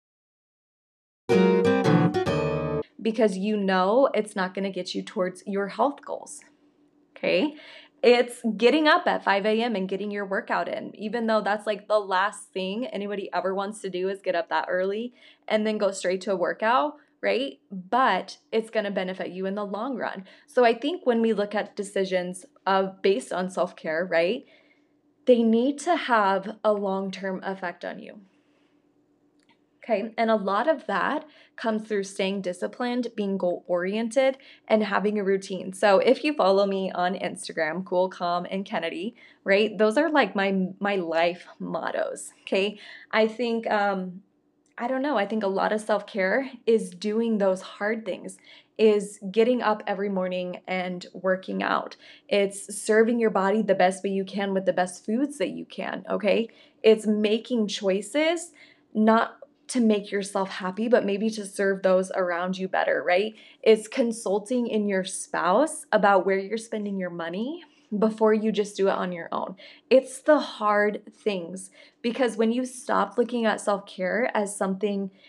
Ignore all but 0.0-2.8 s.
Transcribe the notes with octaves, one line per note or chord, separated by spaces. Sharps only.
F#3 G#3 C4 F4 F#4 A#4
G3 C4
B2 D3 E3 F3 A3
F4 F#4
D#2 D3 A4 D#5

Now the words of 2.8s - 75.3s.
because you know it's not going to get you towards your health goals. Okay? It's getting up at 5 a.m. and getting your workout in, even though that's like the last thing anybody ever wants to do is get up that early and then go straight to a workout right? But it's going to benefit you in the long run. So I think when we look at decisions of based on self-care, right? They need to have a long-term effect on you. Okay, and a lot of that comes through staying disciplined, being goal oriented, and having a routine. So if you follow me on Instagram, cool, calm, and Kennedy, right? Those are like my my life mottos. Okay, I think um, I don't know. I think a lot of self care is doing those hard things, is getting up every morning and working out. It's serving your body the best way you can with the best foods that you can. Okay, it's making choices not to make yourself happy, but maybe to serve those around you better, right? It's consulting in your spouse about where you're spending your money before you just do it on your own. It's the hard things because when you stop looking at self care as something